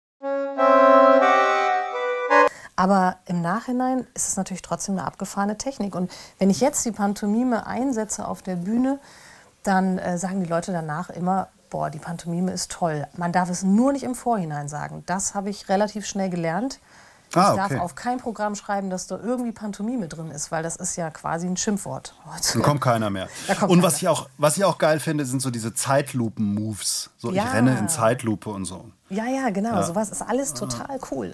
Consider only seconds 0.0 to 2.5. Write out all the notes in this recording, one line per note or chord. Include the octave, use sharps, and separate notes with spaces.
C#4
C4 C#4 E5 G5
G4 D#5 F#5 C#6 D6 E6
B4 D6
D4 B4 C#5 G#5 A#5 C6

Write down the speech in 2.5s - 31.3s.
Aber im Nachhinein ist es natürlich trotzdem eine abgefahrene Technik. Und wenn ich jetzt die Pantomime einsetze auf der Bühne, dann äh, sagen die Leute danach immer, boah, die Pantomime ist toll. Man darf es nur nicht im Vorhinein sagen. Das habe ich relativ schnell gelernt. Ah, ich darf okay. auf kein Programm schreiben, dass da irgendwie Pantomime drin ist, weil das ist ja quasi ein Schimpfwort. Dann kommt keiner mehr. Kommt und was ich, auch, was ich auch geil finde, sind so diese Zeitlupen-Moves. So, ja. ich renne in Zeitlupe und so. Ja, ja, genau. Ja. Sowas ist alles total cool.